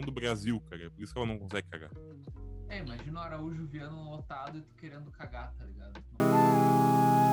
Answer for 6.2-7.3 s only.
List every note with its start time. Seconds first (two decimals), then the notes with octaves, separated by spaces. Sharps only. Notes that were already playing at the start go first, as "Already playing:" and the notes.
Already playing: C3 E3 G#3
6.32 A5
6.54 G#5